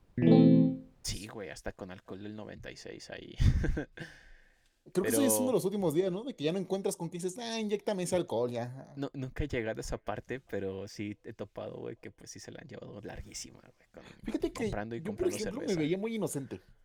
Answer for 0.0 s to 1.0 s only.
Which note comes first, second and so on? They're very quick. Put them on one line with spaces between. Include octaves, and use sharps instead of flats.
B2 E3 A3 C4